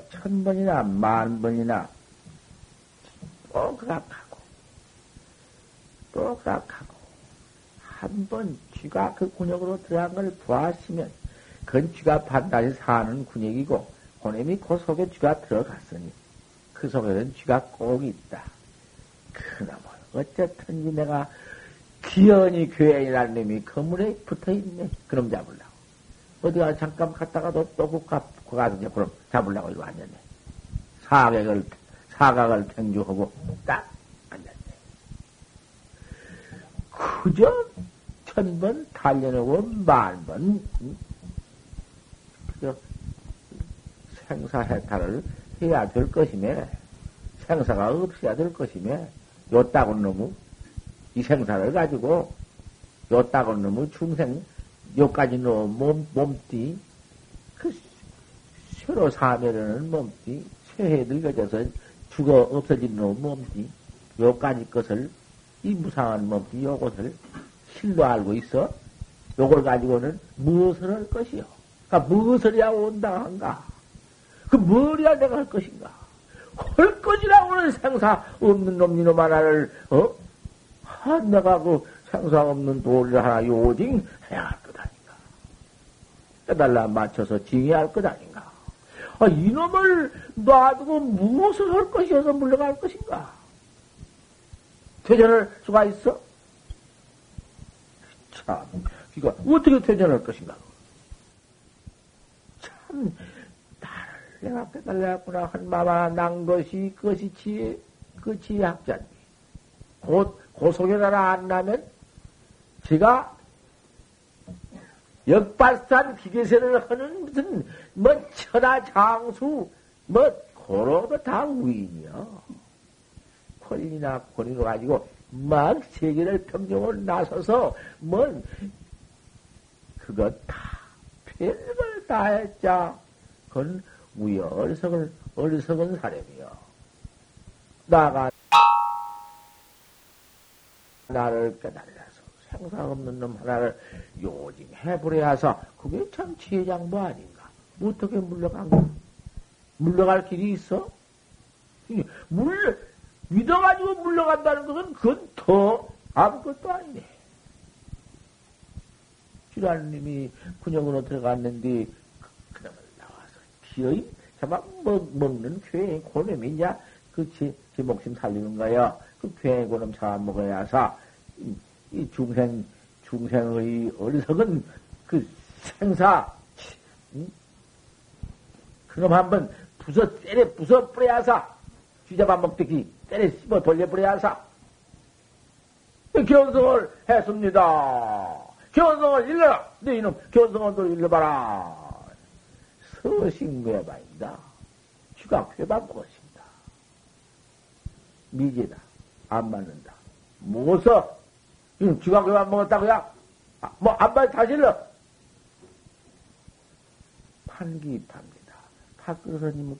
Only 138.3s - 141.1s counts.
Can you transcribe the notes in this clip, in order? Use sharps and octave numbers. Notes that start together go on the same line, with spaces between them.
G#5 A#5 C#6 D#6 E6 E7